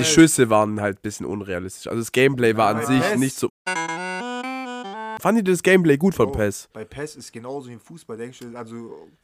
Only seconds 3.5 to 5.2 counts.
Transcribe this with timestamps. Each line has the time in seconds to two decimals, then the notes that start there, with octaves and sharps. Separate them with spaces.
3.67 F#3
3.75 E3
3.88 E3
3.98 F#3
4.21 B3
4.43 C4
4.66 B3
4.84 G3
4.95 A3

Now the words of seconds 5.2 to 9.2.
Fand ihr das Gameplay gut von Bro, PES? Bei PES ist genauso wie im Fußball, denkst du, also